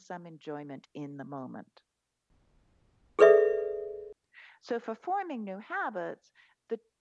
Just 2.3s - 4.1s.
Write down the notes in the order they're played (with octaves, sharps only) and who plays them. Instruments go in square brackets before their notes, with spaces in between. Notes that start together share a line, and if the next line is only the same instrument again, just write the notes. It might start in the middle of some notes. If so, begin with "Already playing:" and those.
[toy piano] G#4 A4 B4 D5 E5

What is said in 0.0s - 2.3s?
some enjoyment in the moment.